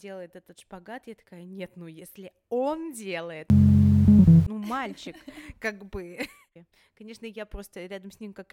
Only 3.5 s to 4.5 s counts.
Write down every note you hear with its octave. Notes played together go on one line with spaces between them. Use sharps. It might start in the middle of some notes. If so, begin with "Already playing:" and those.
Already playing: F#2 C#3 G#3
G#3
F#3
E3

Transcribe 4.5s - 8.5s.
ну мальчик, как бы. Конечно, я просто рядом с ним как